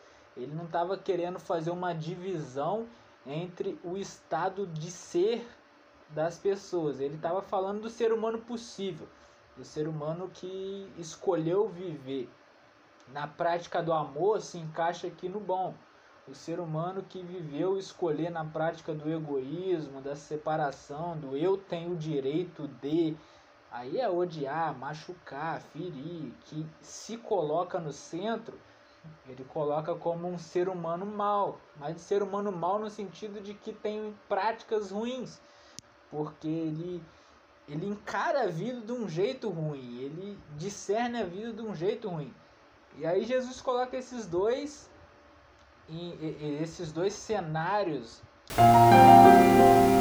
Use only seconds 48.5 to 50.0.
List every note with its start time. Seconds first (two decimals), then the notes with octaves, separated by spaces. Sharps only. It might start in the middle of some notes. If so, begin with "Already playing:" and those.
48.58 A#2 F5
48.74 A#5
48.91 G3 C4 G5
49.07 F5
49.25 A#2 G4
49.58 G3 C4 F4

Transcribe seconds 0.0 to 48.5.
Ele não estava querendo fazer uma divisão entre o estado de ser das pessoas. Ele estava falando do ser humano possível, do ser humano que escolheu viver na prática do amor se encaixa aqui no bom. O ser humano que viveu escolher na prática do egoísmo, da separação, do eu tenho o direito de. Aí é odiar, machucar, ferir, que se coloca no centro, ele coloca como um ser humano mau, mas ser humano mau no sentido de que tem práticas ruins, porque ele ele encara a vida de um jeito ruim, ele discerne a vida de um jeito ruim. E aí Jesus coloca esses dois esses dois cenários